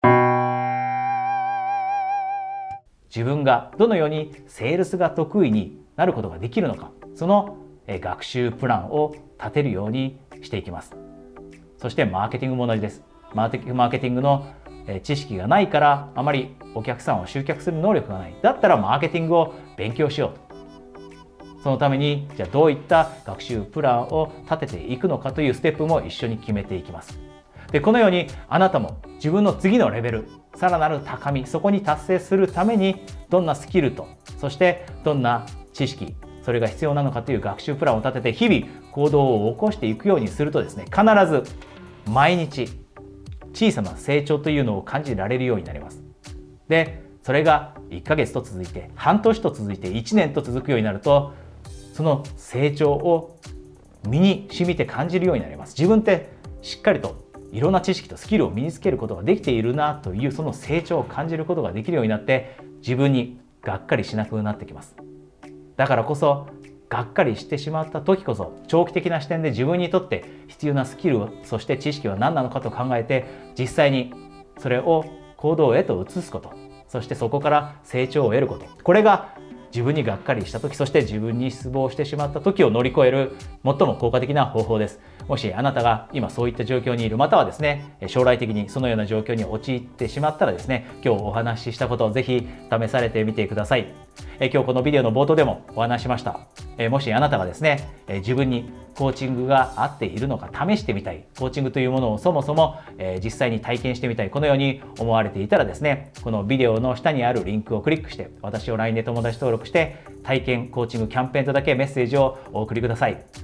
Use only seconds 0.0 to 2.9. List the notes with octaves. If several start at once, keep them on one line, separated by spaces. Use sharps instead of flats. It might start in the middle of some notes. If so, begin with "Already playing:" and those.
B2 G5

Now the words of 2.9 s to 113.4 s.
自分がどのようにセールスが得意になることができるのかその学習プランを立てるようにしていきます。そしてマーケティングも同じです。マーケティングの知識がないからあまりお客さんを集客する能力がない。だったらマーケティングを勉強しようと。そのためにじゃあどういった学習プランを立てていくのかというステップも一緒に決めていきます。でこのようにあなたも自分の次のレベルさらなる高みそこに達成するためにどんなスキルとそしてどんな知識それが必要なのかという学習プランを立てて日々行動を起こしていくようにするとですね必ず毎日小さな成長というのを感じられるようになります。でそれが1ヶ月と続いて半年と続いて1年と続くようになると その成長を身に染みて感じるようになります。自分ってしっかりといろんな知識とスキルを身につけることができているなというその成長を感じることができるようになって自分にがっかりしなくなってきます。だからこそがっかりしてしまった時こそ長期的な視点で自分にとって必要なスキルそして知識は何なのかと考えて実際にそれを行動へと移すこと。そしてそこから成長を得ること。これが自分にがっかりした時そして自分に失望してしまった時を乗り越える最も効果的な方法です。もしあなたが今そういった状況にいるまたはですね将来的にそのような状況に陥ってしまったらですね今日お話ししたことをぜひ試されてみてください。え今日このビデオの冒頭でもお話しました。えもしあなたがですね、え自分にコーチングが合っているのか試してみたいコーチングというものをそもそも、え実際に体験してみたいこのように思われていたらですねこのビデオの下にあるリンクをクリックして私を LINE で友達登録して体験コーチングキャンペーンとだけメッセージをお送りください。